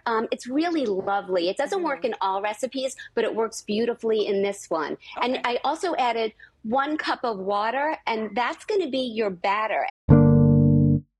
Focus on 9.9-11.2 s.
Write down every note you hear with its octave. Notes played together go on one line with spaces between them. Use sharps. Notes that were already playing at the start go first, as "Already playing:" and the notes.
G1 D3 A#3 D4